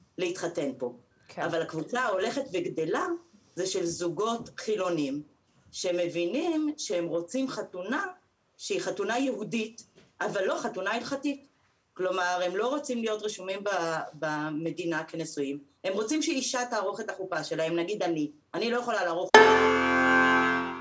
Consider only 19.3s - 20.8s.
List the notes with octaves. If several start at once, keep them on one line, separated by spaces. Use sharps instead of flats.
F2 C3 A4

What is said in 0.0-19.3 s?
להתחתן פה. כן. אבל הקבוצה ההולכת וגדלה זה של זוגות חילונים שמבינים שהם רוצים חתונה שהיא חתונה יהודית, אבל לא חתונה הלכתית. כלומר, הם לא רוצים להיות רשומים במדינה כנשואים, הם רוצים שאישה תערוך את החופה שלהם, נגיד אני, אני לא יכולה לערוך